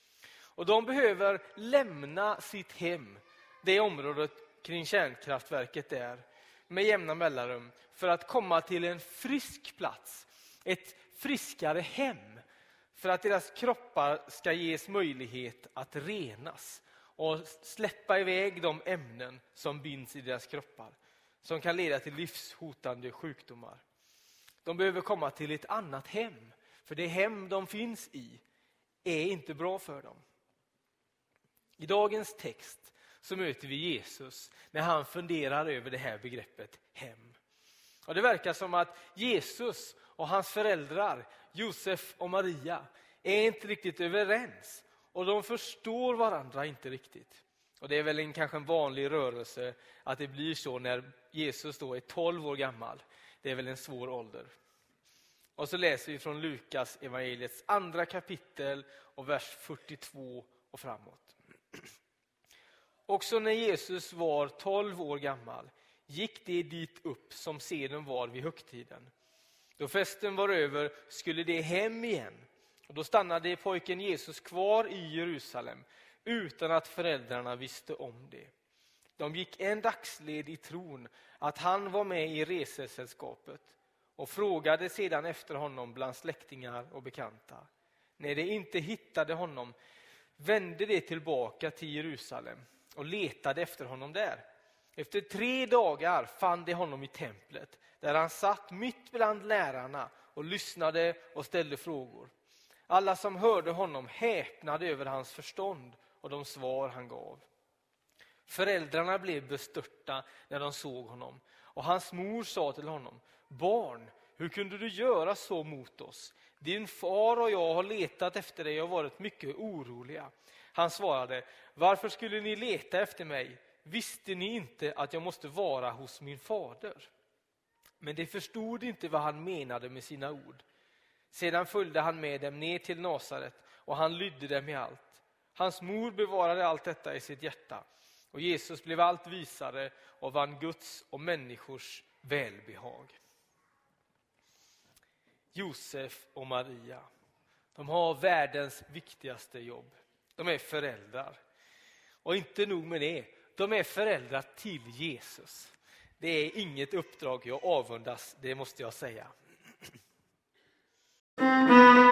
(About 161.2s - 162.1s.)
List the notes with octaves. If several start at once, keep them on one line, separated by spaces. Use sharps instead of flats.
C4
B3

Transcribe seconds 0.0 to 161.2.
Och de behöver lämna sitt hem, det området kring kärnkraftverket där, med jämna mellanrum för att komma till en frisk plats, ett friskare hem. För att deras kroppar ska ges möjlighet att renas och släppa iväg de ämnen som binds i deras kroppar. som kan leda till livshotande sjukdomar. De behöver komma till ett annat hem, för det hem de finns i är inte bra för dem. I dagens text så möter vi Jesus när han funderar över det här begreppet hem. Och Det verkar som att Jesus och hans föräldrar, Josef och Maria, är inte riktigt överens och de förstår varandra inte riktigt. Och Det är väl en, kanske en vanlig rörelse att det blir så när Jesus då är 12 år gammal. Det är väl en svår ålder. Och så läser vi från Lukas evangeliets andra kapitel och vers 42 och framåt. Också när Jesus var 12 år gammal gick de dit upp som seden var vid högtiden. Då festen var över skulle de hem igen och då stannade pojken Jesus kvar i Jerusalem utan att föräldrarna visste om det. De gick en dagsled i tron att han var med i resesällskapet och frågade sedan efter honom bland släktingar och bekanta. När de inte hittade honom vände de tillbaka till Jerusalem och letade efter honom där. Efter tre dagar fann de honom i templet där han satt mitt bland lärarna och lyssnade och ställde frågor. Alla som hörde honom häpnade över hans förstånd och de svar han gav. Föräldrarna blev bestörta när de såg honom och hans mor sa till honom Barn, hur kunde du göra så mot oss? Din far och jag har letat efter dig och varit mycket oroliga. Han svarade Varför skulle ni leta efter mig? Visste ni inte att jag måste vara hos min fader? Men de förstod inte vad han menade med sina ord. Sedan följde han med dem ner till Nasaret och han lydde dem i allt. Hans mor bevarade allt detta i sitt hjärta och Jesus blev allt visare och vann Guds och människors välbehag. Josef och Maria, de har världens viktigaste jobb. De är föräldrar. Och inte nog med det, de är föräldrar till Jesus. Det är inget uppdrag jag avundas, det måste jag säga.